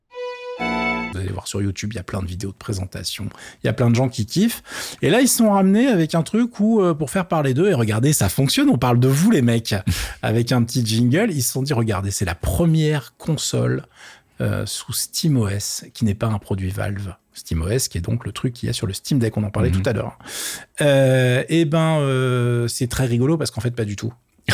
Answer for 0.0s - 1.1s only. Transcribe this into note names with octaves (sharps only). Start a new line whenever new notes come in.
B4
A#1 E4 F#5 A5